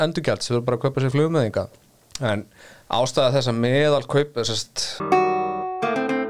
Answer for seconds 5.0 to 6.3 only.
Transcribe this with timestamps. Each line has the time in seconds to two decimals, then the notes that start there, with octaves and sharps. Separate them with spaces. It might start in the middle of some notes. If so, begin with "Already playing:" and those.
Already playing: F#2 D#3 G3
5.12 F#4
5.82 A2 A3 A#3
5.96 C4
6.09 C4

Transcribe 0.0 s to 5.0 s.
endurgjald sem verður bara að kaupa sér flugmeðinga en ástæða þess að meðal kaup, þessast